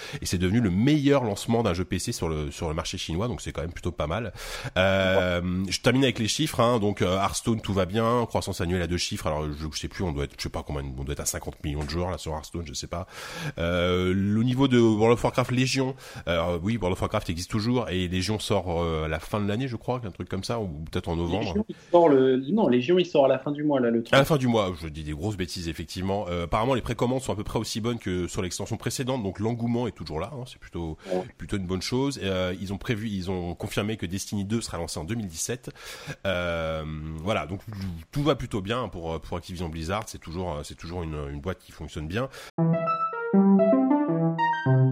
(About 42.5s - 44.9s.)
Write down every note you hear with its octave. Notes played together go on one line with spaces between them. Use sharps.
E3
E5
E6
A#4
G3
E5
C4
D4
E3
A#5
G6
C3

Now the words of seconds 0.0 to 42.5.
et c'est devenu le meilleur lancement d'un jeu PC sur le sur le marché chinois, donc c'est quand même plutôt pas mal. Euh, je termine avec les chiffres, hein, donc Hearthstone tout va bien, croissance annuelle à deux chiffres. Alors je, je sais plus, on doit être, je sais pas combien, on doit être à 50 millions de joueurs là sur Hearthstone, je sais pas. Euh, le niveau de World of Warcraft Légion, euh, oui, World of Warcraft existe toujours et Légion sort euh, à la fin de l'année, je crois, un truc comme ça, ou peut-être en novembre. Légion, il sort le, non, Légion il sort à la fin du mois là, le 30. À la fin du mois, je dis des grosses bêtises effectivement. Euh, apparemment les précommandes sont à peu près aussi bonnes que sur l'extension précédente, donc l'engouement est toujours là, hein, c'est plutôt ouais. plutôt une bonne chose. Euh, ils ont prévu, ils ont confirmé que Destiny 2 sera lancé en 2017. Voilà, donc tout va plutôt bien pour pour Activision Blizzard. C'est toujours c'est toujours une, une boîte qui fonctionne bien.